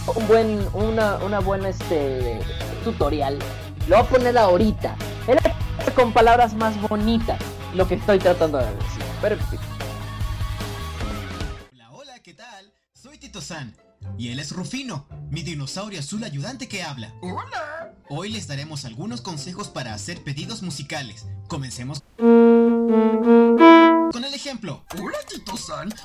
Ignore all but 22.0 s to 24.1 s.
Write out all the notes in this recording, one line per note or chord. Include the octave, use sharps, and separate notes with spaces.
A#3
A3
A#3
E4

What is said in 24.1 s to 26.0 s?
con el ejemplo. Hola, Tito San.